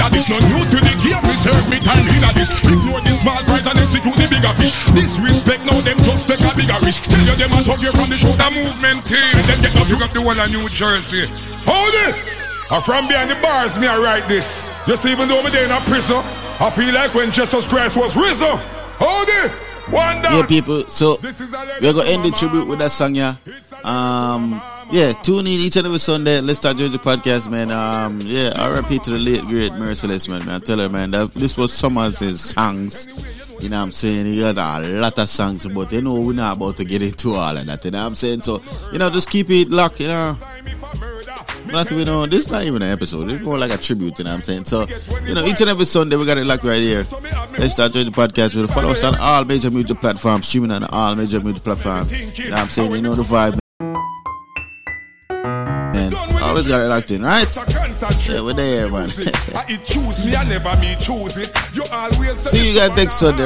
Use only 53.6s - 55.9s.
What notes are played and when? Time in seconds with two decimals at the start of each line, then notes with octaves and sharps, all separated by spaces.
53.80 E3
53.95 B5
54.26 C6
54.56 E7
54.87 B6
55.30 F#4
55.44 B2
55.66 C#2